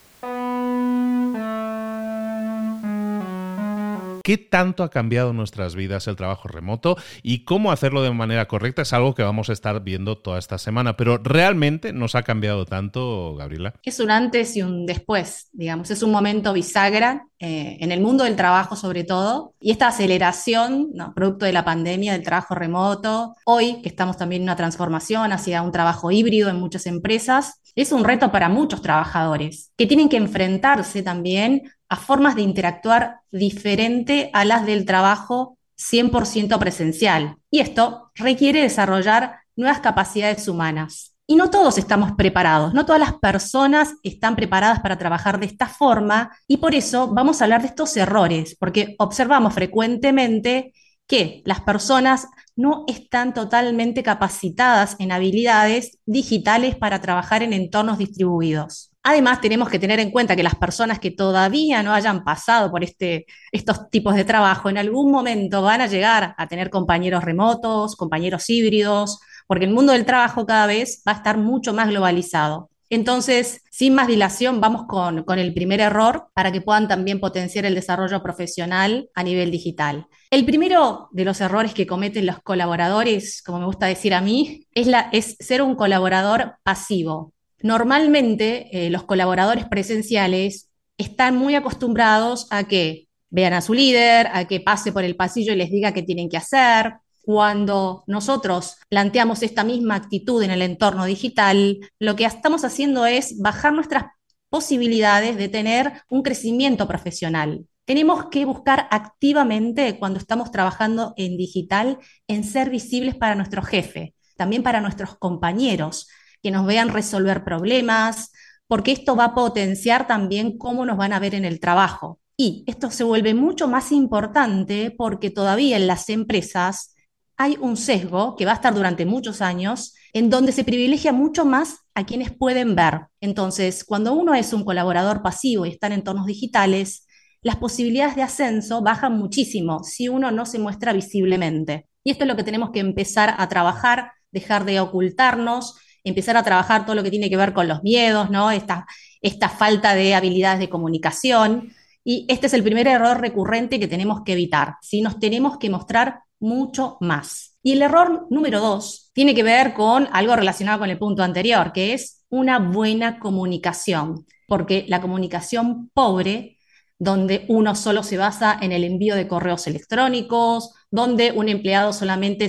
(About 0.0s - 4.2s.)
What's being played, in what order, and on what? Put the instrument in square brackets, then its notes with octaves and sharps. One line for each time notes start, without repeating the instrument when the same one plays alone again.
[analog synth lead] B3
A3
G#3
F#3
G#3
G#3
F#3